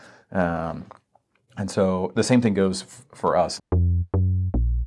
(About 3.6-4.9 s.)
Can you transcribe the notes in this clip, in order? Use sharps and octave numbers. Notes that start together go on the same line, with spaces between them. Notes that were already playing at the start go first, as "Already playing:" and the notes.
F2
F#2
A#1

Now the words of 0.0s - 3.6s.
um, and so the same thing goes f- for us.